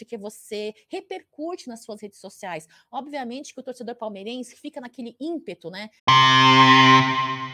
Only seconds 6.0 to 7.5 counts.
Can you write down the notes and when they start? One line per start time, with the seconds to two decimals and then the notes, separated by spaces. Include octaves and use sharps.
6.08 C3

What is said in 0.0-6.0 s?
que você repercute nas suas redes sociais. Obviamente que o torcedor palmeirense fica naquele ímpeto, né?